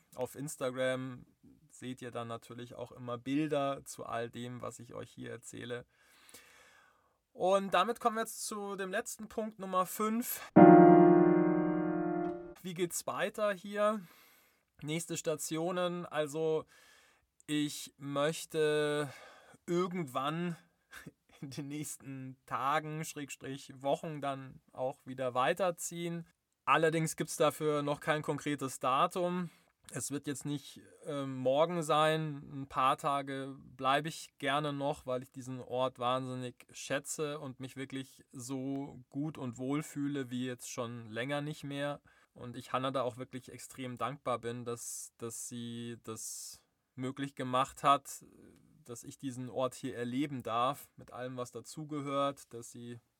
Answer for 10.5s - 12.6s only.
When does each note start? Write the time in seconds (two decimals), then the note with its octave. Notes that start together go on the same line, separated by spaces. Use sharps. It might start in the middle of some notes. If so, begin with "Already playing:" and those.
10.56 D#3 F3 F#3 D4 F4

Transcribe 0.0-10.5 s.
Auf Instagram seht ihr dann natürlich auch immer Bilder zu all dem, was ich euch hier erzähle. Und damit kommen wir jetzt zu dem letzten Punkt Nummer 5.